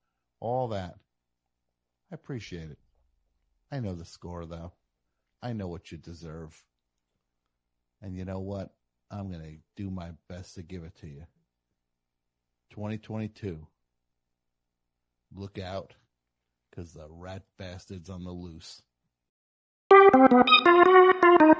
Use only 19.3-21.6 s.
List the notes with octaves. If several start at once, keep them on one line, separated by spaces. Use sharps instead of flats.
G4
C4
B3
D#6
F4
F#4
F4
D#4